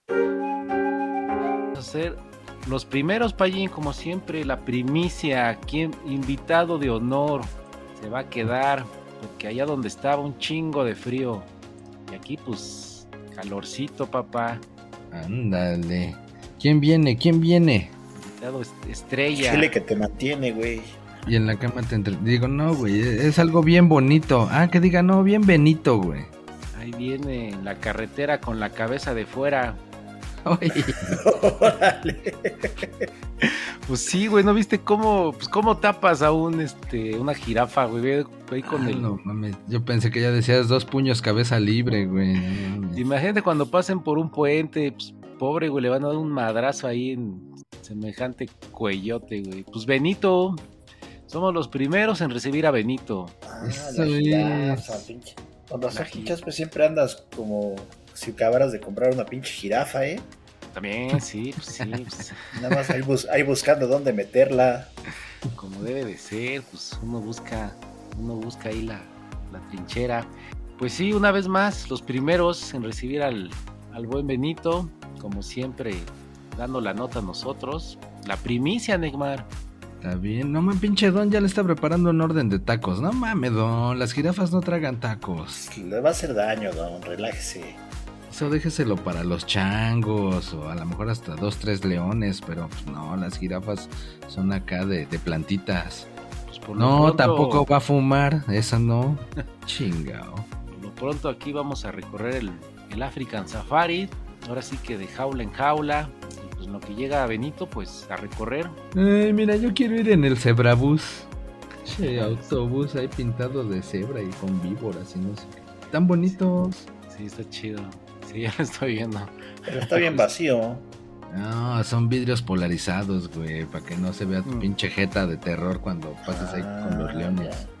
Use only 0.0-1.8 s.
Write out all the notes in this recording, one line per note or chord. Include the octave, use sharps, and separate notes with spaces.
G3 C#4 G4 A#4
G#5
G3 C#4 G4 G5
G#5
G#5
G5
G#3 C#4 G4 G5
F5
G5